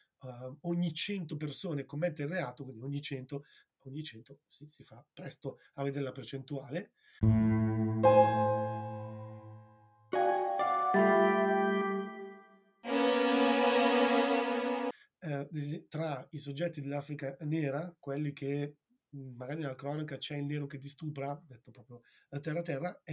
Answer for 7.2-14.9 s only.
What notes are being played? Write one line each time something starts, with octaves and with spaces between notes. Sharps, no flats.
A2
C5 G#5
F#4 D5 D#5 F5 G5 G#5
D5 F5 F#5 D6
G3 A3 F4 G4 E5 B5 A6
A#3 B3 C#4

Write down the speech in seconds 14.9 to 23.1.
eh, tra i soggetti dell'Africa nera, quelli che magari nella cronaca c'è il nero che ti stupra, detto proprio a terra terra, è